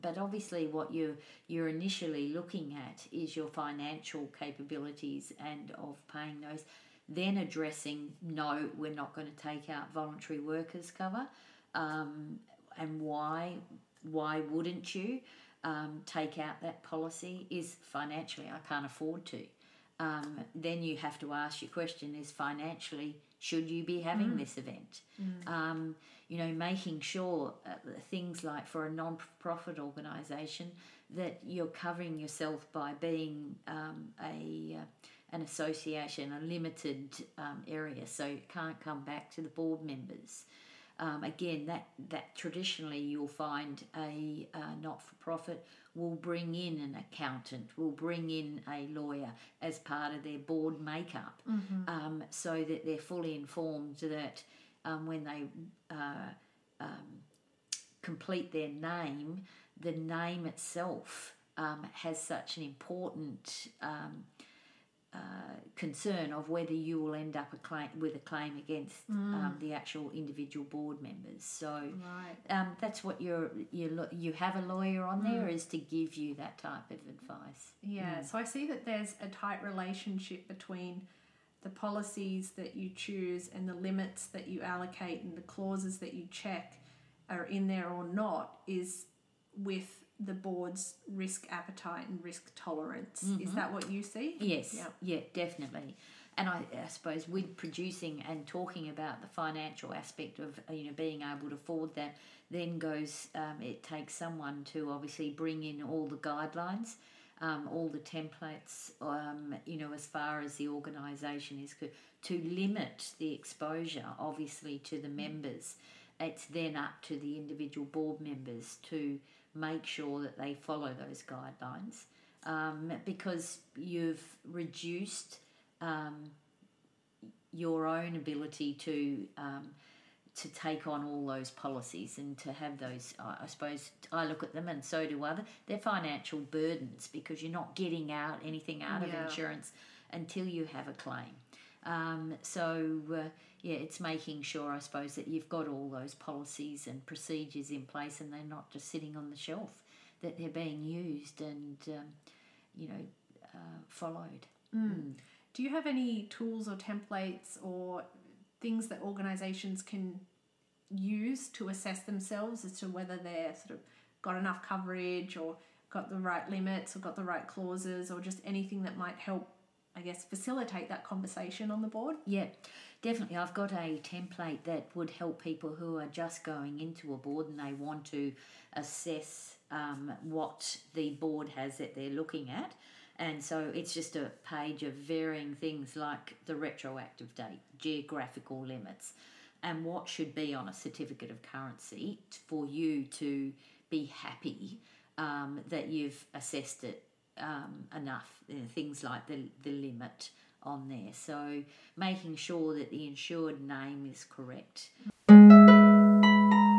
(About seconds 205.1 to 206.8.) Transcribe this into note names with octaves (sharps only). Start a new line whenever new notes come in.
G#3
E5
B4
B5
A#5